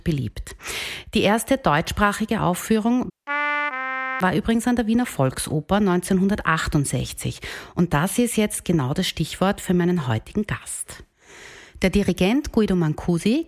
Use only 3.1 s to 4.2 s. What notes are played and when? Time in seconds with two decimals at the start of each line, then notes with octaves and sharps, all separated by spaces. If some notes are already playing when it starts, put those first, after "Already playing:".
3.28 D4
3.71 C4